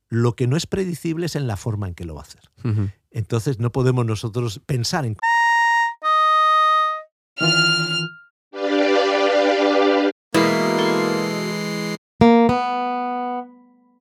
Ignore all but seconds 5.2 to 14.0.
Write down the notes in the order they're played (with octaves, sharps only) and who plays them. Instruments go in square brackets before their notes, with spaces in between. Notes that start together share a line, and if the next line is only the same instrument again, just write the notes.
[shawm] A#5
D#5
[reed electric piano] D#3 E3 F4 [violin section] F6
[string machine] D4 G4 B4 D5 F5
[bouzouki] B2 B4 [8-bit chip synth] E3 G#3 C7 [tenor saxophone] A#3 [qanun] E4 A#4
[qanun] A4 C6 C#6
[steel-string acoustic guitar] A#3
B3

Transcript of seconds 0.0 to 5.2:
Lo que no es predecible es en la forma en que lo va a hacer. Entonces no podemos nosotros pensar en...